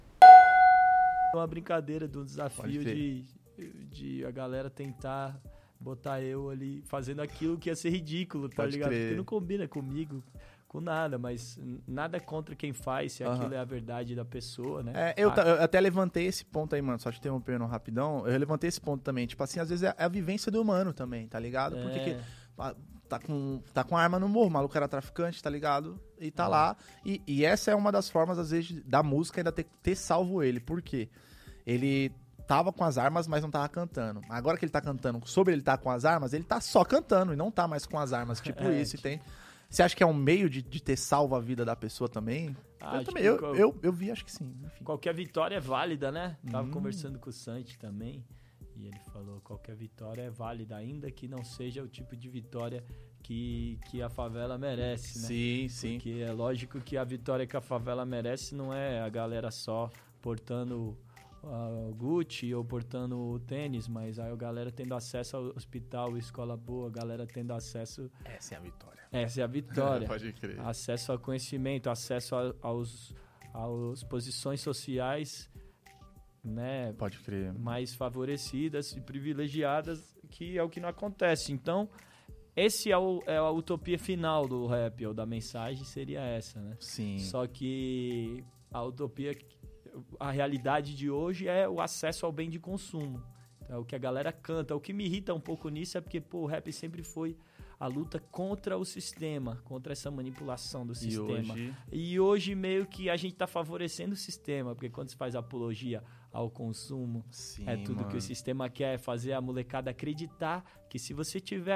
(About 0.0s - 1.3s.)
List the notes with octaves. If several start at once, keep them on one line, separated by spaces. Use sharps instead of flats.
F#5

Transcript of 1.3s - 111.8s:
uma brincadeira, de um desafio de, de a galera tentar botar eu ali fazendo aquilo que ia ser ridículo, tá Pode ligado? crer. Porque não combina comigo. Com nada, mas nada contra quem faz, se Aham. aquilo é a verdade da pessoa, né? É, eu, Ah, eu até levantei esse ponto aí, mano, só te interrompendo rapidão. Eu levantei esse ponto também. Tipo assim, às vezes é a vivência do humano também, tá ligado? Porque É. que- ah, tá, com, tá com arma no morro, o maluco era traficante, tá ligado? E É. tá lá. E, e essa é uma das formas, às vezes, da música ainda ter, ter salvo ele. Por quê? Ele tava com as armas, mas não tava cantando. Agora que ele tá cantando sobre ele tá com as armas, ele tá só cantando e não tá mais com as armas. Tipo É, isso, tipo- tem. Você acha que é um meio de, de ter salvo a vida da pessoa também? Ah, eu, também eu, qual- eu, eu vi, acho que sim. Enfim. Qualquer vitória é válida, né? Hum. Tava conversando com o Santi também. E ele falou: qualquer vitória é válida, ainda que não seja o tipo de vitória que, que a favela merece, né? Sim, sim. Porque é lógico que a vitória que a favela merece não é a galera só portando o Gucci ou portando o tênis, mas aí a galera tendo acesso ao hospital, escola boa, a galera tendo acesso. Essa é a vitória. Essa é a vitória. Pode crer. acesso ao conhecimento, acesso a- aos, aos posições sociais, né, Pode crer. mais favorecidas e privilegiadas, que é o que não acontece. Então, esse é, o- é a utopia final do rap, ou da mensagem, seria essa, né? Sim. Só que a utopia, a realidade de hoje é o acesso ao bem de consumo. É o que a galera canta. O que me irrita um pouco nisso é porque, pô, o rap sempre foi a luta contra o sistema, contra essa manipulação do E sistema. hoje. E hoje meio que a gente tá favorecendo o sistema, porque quando se faz apologia ao consumo, Sim, é tudo que mano. o sistema quer, é fazer a molecada acreditar que se você tiver